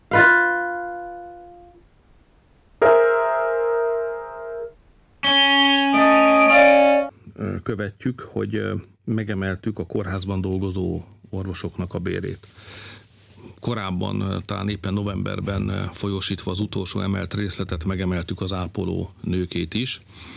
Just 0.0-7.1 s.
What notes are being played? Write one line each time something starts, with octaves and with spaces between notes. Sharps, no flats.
F4 B4 F5
G#4 A#4 C5 E5
C#4 G7
A3 D#5 D7
C#4 D5 D#5 F5